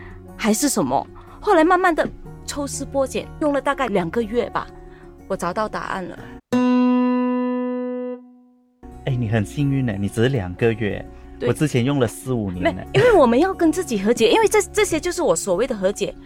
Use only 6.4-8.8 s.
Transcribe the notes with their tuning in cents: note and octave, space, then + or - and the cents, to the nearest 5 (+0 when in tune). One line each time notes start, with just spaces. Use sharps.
B3 +15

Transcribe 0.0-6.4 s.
还是什么？后来慢慢的抽丝剥茧，用了大概两个月吧，我找到答案了。